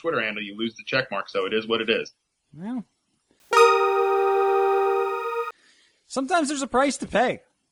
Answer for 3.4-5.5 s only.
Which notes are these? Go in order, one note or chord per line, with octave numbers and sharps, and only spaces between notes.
G4 A#4 D#6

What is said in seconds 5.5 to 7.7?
sometimes there's a price to pay.